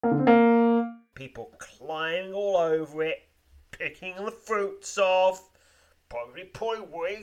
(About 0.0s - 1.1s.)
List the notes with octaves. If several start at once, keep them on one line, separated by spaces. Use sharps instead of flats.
A#3
D3
C4
A#3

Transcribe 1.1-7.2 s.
people climbing all over it, picking the fruits off, probably pulling way